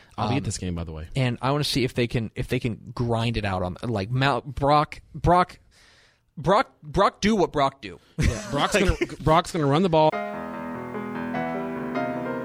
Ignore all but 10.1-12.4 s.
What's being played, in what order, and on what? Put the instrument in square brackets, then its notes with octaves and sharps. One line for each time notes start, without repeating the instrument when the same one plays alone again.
[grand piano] G#3 D#5 F5
E2
E2
B2
G#3
E2
E3 E5 F#5
G3
D2
C3 D#5 F5
E3
A#4 C5